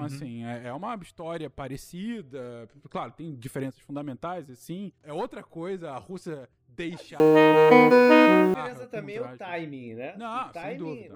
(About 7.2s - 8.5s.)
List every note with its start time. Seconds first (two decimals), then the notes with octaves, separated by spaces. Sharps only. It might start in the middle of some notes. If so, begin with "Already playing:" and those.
Already playing: D#3
7.32 D#4
7.51 D#3
7.70 B3
7.89 B3
8.08 D#4
8.27 F#3